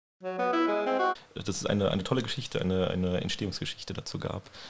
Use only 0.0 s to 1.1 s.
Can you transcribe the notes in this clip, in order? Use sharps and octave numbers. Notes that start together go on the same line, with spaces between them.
F#3
B3
E4
G#3
C4
F#4